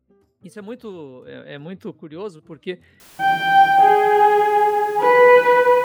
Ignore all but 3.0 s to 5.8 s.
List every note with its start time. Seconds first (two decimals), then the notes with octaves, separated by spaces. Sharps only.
3.21 G5
3.81 G#4
5.01 B4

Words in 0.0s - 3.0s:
isso é muito, é, é muito curioso, porque